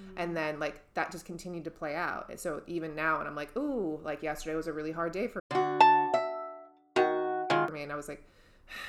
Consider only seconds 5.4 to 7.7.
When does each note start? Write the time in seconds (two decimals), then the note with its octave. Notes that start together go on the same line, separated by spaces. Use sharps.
5.51 D3 F#4
5.80 A5
6.14 E5
6.96 D#3 F#4
7.50 D#3 G#3 F4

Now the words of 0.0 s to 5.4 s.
and then like that just continued to play out. So even now, and I'm like, ooh, like yesterday was a really hard day for